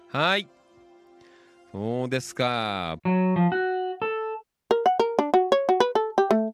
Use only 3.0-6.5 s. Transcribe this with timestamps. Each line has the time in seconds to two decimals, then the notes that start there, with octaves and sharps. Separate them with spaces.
3.05 F#3
3.36 F3
3.52 F#4
4.02 A4
4.71 A#4
4.86 F#5
4.99 A#4
5.19 D4
5.34 F#4
5.52 C#5
5.69 F#4
5.80 B4
5.95 A4
6.18 G4
6.31 A3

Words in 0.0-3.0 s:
はい。そうですか。